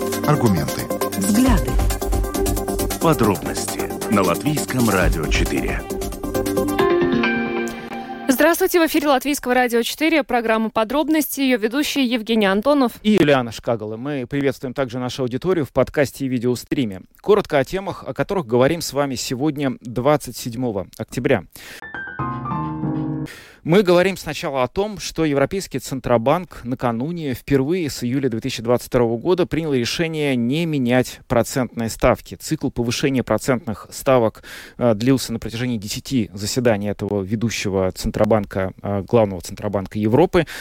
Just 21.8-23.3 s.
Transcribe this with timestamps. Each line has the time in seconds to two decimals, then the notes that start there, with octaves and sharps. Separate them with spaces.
21.82 A6
21.94 G6
22.07 F#6
22.19 C2 A#2 C6 D#6
22.45 D6
22.51 D#2 D#3 A5 C6
22.83 D2 C3 D#3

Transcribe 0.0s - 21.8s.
Аргументы. Взгляды. Подробности на Латвийском радио 4. Здравствуйте, в эфире Латвийского радио 4, программа «Подробности», ее ведущий Евгений Антонов. И Юлиана Шкагала. Мы приветствуем также нашу аудиторию в подкасте и видеостриме. Коротко о темах, о которых говорим с вами сегодня, 27 октября.